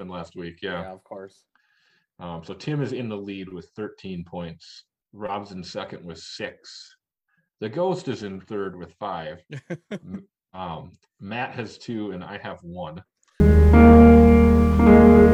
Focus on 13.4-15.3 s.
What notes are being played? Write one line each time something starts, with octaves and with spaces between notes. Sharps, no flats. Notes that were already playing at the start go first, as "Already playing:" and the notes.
Already playing: D#2 D#3 G3 G#3
A#3
A#3
G#3
G#3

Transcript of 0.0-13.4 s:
Last week. Yeah. Yeah of course. Um, so Tim is in the lead with 13 points. Rob's in second with six. The Ghost is in third with five. Um, Matt has two, and I have one.